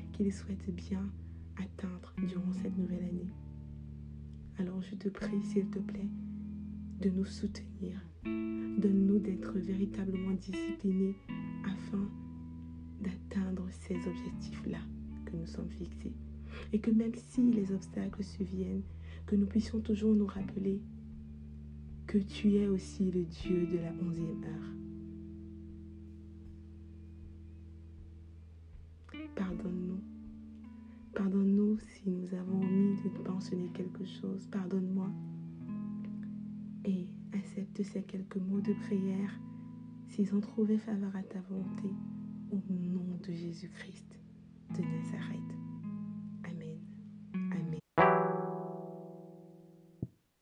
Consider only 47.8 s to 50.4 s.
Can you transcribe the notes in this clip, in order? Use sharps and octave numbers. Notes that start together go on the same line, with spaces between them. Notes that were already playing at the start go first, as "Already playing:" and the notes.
E3 F#3 E4 G4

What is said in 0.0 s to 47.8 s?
qu'ils souhaitent bien atteindre durant cette nouvelle année. Alors je te prie, s'il te plaît, de nous soutenir. Donne-nous d'être véritablement disciplinés afin d'atteindre ces objectifs-là que nous sommes fixés. Et que même si les obstacles viennent, que nous puissions toujours nous rappeler que tu es aussi le Dieu de la onzième heure. Pardonne-nous. Pardonne-nous si nous avons omis de mentionner quelque chose. Pardonne-moi. Et accepte ces quelques mots de prière s'ils ont trouvé faveur à ta volonté. Au nom de Jésus-Christ de Nazareth.